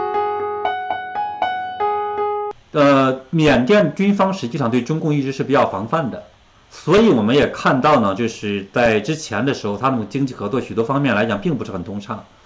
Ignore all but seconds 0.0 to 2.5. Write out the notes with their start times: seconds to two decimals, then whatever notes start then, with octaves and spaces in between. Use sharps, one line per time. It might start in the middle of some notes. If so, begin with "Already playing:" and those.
Already playing: F#4 G#4
0.14 G#4
0.40 G#4
0.65 F#5
0.90 F#5
1.15 G#5
1.42 F#5
1.80 G#4
2.18 G#4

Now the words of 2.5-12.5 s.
呃，缅甸军方实际上对中共一直是比较防范的，所以我们也看到呢，就是在之前的时候，他们经济合作许多方面来讲并不是很通畅，